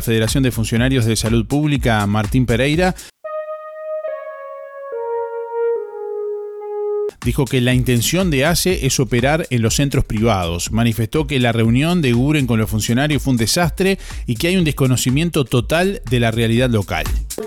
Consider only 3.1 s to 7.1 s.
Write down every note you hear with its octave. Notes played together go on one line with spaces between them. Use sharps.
D#5
D#5
C#5
A#4
G#4
G#4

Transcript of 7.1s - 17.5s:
dijo que la intención de ACE es operar en los centros privados. Manifestó que la reunión de Guren con los funcionarios fue un desastre y que hay un desconocimiento total de la realidad local.